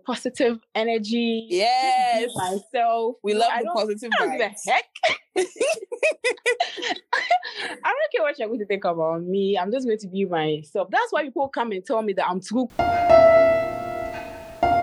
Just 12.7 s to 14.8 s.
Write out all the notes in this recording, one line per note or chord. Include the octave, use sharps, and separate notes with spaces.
F5
E5
F5